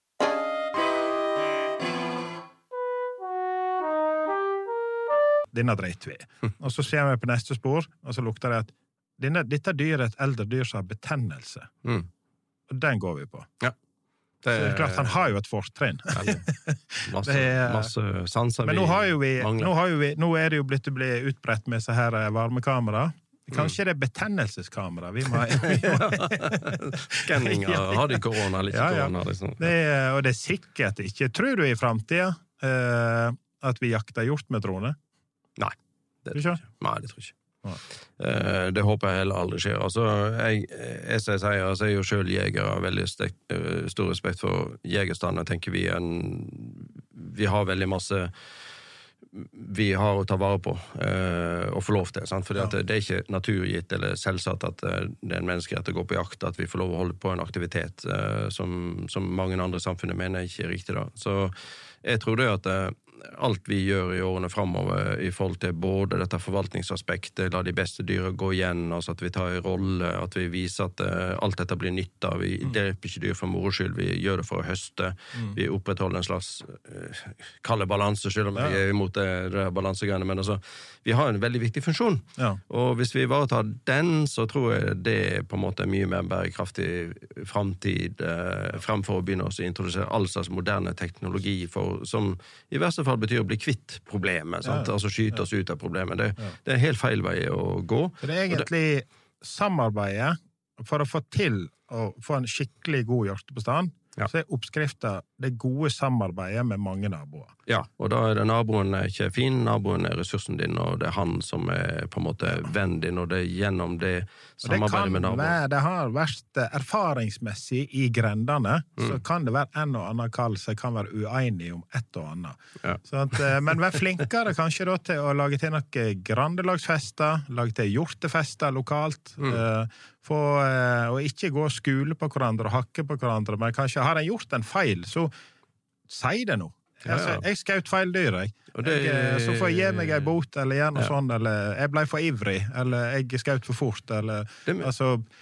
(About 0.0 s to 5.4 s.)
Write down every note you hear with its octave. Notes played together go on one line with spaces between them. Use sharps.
C#4 D4 G#4 D#5 F5
G#2 D#4 E4 G4 B4 D#5 C6
D3
A2 E3 B3 C4
B4
F#4
D#4
G4
A#4
D5